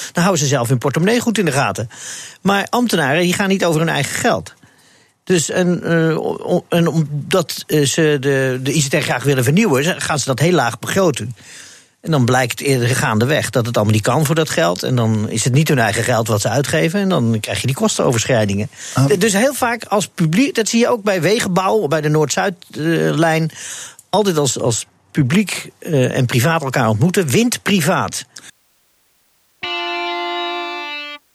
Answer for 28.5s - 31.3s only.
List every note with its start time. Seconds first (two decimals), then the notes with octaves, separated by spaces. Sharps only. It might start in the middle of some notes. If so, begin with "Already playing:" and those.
29.64 D4 F4